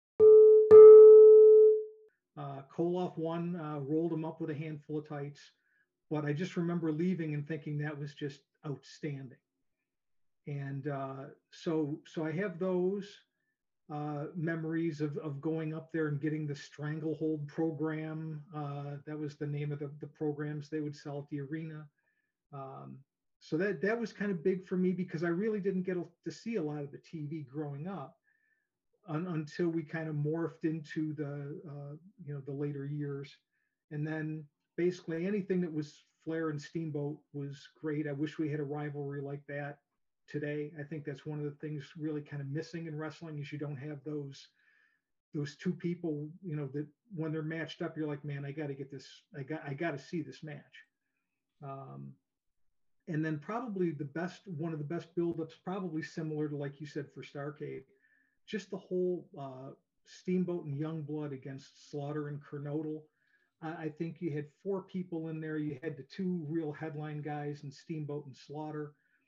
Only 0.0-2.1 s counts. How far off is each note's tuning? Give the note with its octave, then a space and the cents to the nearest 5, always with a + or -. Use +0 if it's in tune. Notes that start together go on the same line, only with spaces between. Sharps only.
A4 -30
A4 -30